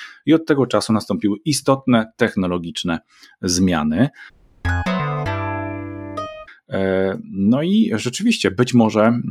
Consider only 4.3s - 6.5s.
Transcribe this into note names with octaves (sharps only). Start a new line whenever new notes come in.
F2 G#5 F#6
F#3 B3 C5 E5
D3
G2 D4 E4
D#5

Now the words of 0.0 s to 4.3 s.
I od tego czasu nastąpiły istotne technologiczne zmiany.